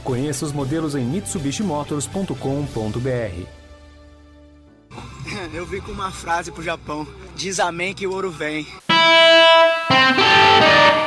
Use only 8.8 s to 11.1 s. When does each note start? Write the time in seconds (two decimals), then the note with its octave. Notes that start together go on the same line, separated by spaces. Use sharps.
8.90 E4
9.91 C4
10.18 G4 A4
10.61 D#4 D5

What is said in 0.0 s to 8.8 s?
Conheça os modelos em mitsubishimotors.com.br. Eu vim com uma frase pro Japão: diz amém que o ouro vem.